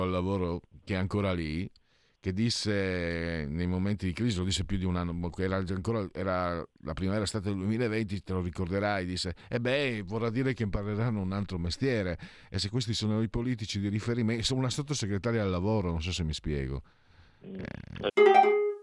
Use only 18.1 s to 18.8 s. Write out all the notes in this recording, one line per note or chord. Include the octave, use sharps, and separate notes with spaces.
G#4
G4
G5
G#4